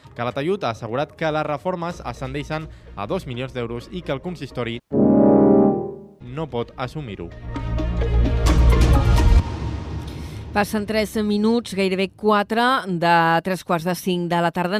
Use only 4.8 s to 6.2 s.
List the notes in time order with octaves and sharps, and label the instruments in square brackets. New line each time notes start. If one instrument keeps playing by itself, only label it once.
[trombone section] D#2 A#2 C#3 G3 G#3